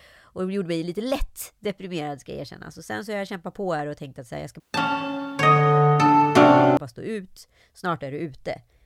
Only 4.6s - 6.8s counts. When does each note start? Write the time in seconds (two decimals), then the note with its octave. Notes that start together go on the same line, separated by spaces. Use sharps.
4.74 C#4 A5
5.39 D3 C#5 D#5
6.00 D4 A4
6.35 C3 C#4 D4 F#4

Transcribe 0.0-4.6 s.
Och det gjorde mig lite lätt deprimerad ska jag erkänna. Så sen så har jag kämpat på här och tänkt att så här, jag ska